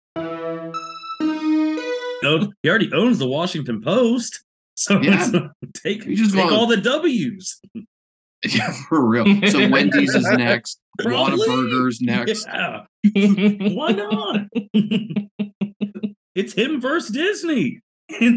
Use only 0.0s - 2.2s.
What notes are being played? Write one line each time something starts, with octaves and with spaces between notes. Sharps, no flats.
E3
E6
D#4
B4